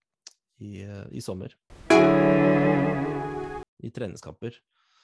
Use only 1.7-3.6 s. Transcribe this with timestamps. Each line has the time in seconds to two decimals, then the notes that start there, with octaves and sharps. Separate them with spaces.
1.90 D3 E3 F#3 E4 F#4 G#4 G#5 D7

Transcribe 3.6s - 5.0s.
i treningskamper.